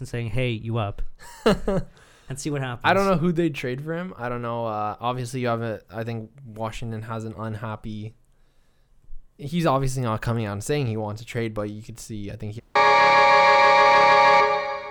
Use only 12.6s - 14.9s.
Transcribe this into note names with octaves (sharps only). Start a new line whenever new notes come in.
G#4 C#5 D5 A#5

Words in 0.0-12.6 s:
and saying, "Hey, you up?" and see what happens. I don't know who they'd trade for him. I don't know. Uh, obviously, you have a. I think Washington has an unhappy. He's obviously not coming out and saying he wants to trade, but you could see. I think he